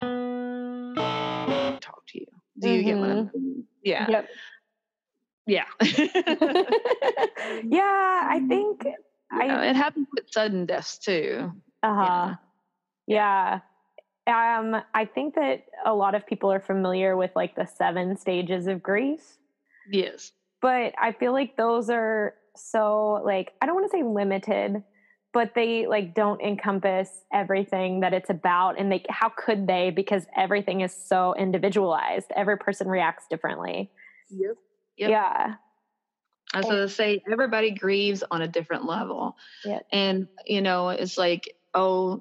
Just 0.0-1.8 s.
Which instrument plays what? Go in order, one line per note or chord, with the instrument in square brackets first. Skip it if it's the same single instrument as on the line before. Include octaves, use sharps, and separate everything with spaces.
[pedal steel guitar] B3
[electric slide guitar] D#4 A4 [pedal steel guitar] E6
[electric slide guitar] C4 G4 C#5